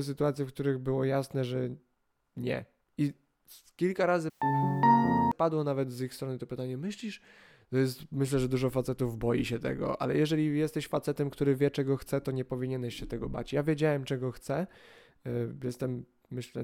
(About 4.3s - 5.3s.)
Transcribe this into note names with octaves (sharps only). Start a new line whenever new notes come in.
C#3 A5
F#3
A#3 A#5
F2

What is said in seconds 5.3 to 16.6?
padło nawet z ich strony to pytanie, myślisz, to jest, myślę, że dużo facetów boi się tego, ale jeżeli jesteś facetem, który wie, czego chce, to nie powinieneś się tego bać. Ja wiedziałem, czego chcę. Y, jestem, myślę,